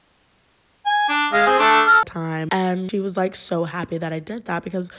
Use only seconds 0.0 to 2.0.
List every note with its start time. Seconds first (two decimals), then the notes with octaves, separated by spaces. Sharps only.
0.86 G#5
1.09 D4
1.32 G#3 F5
1.46 C4 G#4
1.59 A3 D4 A4
1.87 A4 F6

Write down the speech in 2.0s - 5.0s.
time. And she was like so happy that I did that because